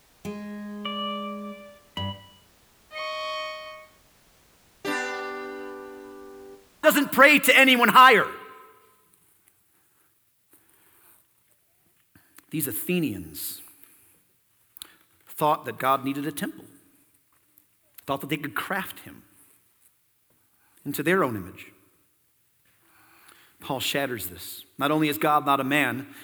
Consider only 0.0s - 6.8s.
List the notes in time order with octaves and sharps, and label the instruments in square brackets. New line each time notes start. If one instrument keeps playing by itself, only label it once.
[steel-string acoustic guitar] G#3
[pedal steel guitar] D5
[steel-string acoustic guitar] G2 [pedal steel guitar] B5
[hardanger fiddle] D#5 C#6
[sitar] B3 D4 G4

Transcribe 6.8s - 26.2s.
doesn't pray to anyone higher. These Athenians thought that God needed a temple, thought that they could craft him into their own image. Paul shatters this. Not only is God not a man,